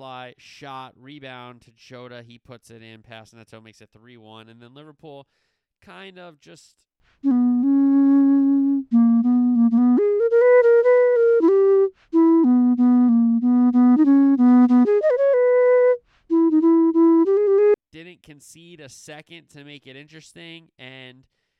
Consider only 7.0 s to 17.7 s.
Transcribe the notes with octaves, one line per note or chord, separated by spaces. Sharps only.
C#4
B3
C#4
A#3
B3
A#3
A#3
B3
G#4
A#4
A#4
B4
A#4
B4
A#4
E4
G4
E4
B3
B3
A#3
B3
B3
D#4
C#4
B3
B3
G#4
D#5
B4
C#5
B4
E4
D#4
E4
E4
G4
G#4
G4
G#4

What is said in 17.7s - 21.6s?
didn't concede a second to make it interesting and